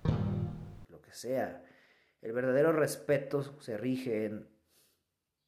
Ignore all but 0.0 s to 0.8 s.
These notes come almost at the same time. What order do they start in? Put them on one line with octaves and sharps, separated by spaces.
D#3 G2 A#2 G3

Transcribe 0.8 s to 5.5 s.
lo que sea. El verdadero respeto se rige en